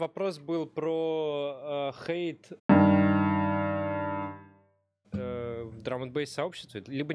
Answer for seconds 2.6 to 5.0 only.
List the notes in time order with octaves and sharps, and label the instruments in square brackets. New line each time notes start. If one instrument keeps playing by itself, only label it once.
[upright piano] G2 D#3